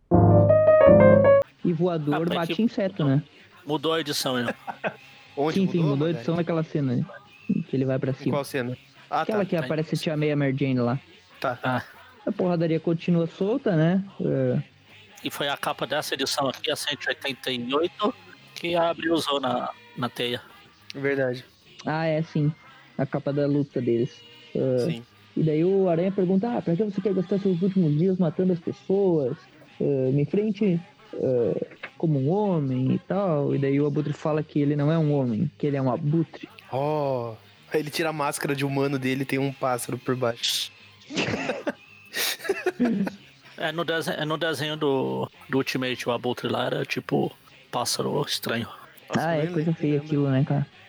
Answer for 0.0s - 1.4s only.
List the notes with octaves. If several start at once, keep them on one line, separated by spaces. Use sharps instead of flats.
G#1 G#2 F3
D5
D#5
D#5
C#5
G#1 G#2 F3 D5
C5
C#5
C#5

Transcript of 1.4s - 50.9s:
E voador Ah, bate que- inseto, né? Mudou a edição, né? Onde sim, sim, mudou a edição naquela cena, né? Que ele vai pra Em cima. qual cena? Ah, Aquela tá. que aparece a Tia May e a Mary Jane lá. Tá. Ah, A porradaria continua solta, né? É, e foi a capa dessa edição aqui, a 188, que a Abril usou na, na teia. Verdade. Ah, é sim. A capa da luta deles. É, Sim. E daí o Aranha pergunta, ah, pra que você quer gastar seus últimos dias matando as pessoas? É, me enfrente é, como um homem e tal. E daí o Abutre fala que ele não é um homem, que ele é um abutre. Oh. Aí ele tira a máscara de humano dele e tem um pássaro por baixo. É no, dese- é no desenho do, do Ultimate, o Abutre lá era tipo pássaro estranho. Ah, é coisa feia aquilo, né, cara?